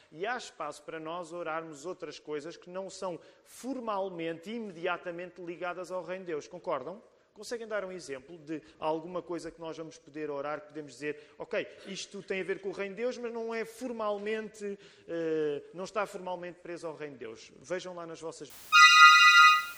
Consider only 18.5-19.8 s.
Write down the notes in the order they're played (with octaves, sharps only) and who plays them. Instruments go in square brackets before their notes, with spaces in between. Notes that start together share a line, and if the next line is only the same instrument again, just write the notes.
[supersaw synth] D#6 F6 B6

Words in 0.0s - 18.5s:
e há espaço para nós orarmos outras coisas que não são formalmente, imediatamente ligadas ao Reino de Deus. Concordam? Conseguem dar um exemplo de alguma coisa que nós vamos poder orar, podemos dizer, ok, isto tem a ver com o Reino de Deus, mas não é formalmente, eh, não está formalmente preso ao Reino de Deus. Vejam lá nas vossas